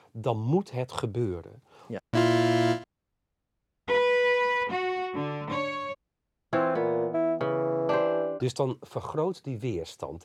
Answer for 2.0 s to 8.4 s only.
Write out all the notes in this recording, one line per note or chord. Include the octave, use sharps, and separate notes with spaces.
A#2 E4 F4
B4
F#4
D3
C#5
E3 C4 F4 C#5
A#2 B3
E4
C#3 E3
D4 G4 C5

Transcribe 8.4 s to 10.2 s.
Dus dan vergroot die weerstand.